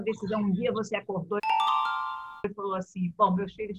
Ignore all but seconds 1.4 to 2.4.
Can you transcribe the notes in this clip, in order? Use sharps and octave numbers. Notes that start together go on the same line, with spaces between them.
A5
G5 A#5
D6
C6 D#6
D6 F6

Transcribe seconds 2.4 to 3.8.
e falou assim, bom, meus filhos